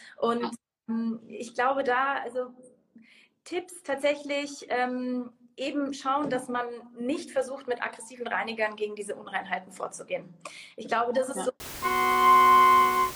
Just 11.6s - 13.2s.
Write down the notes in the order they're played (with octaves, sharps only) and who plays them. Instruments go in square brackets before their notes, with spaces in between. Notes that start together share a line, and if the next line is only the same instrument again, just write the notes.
[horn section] B3 F#4 C6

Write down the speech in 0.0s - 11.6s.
Und ich glaube da, also Tipps tatsächlich, ähm, eben schauen, dass man nicht versucht, mit aggressiven Reinigern gegen diese Unreinheiten vorzugehen. Ich glaube, das ist ja.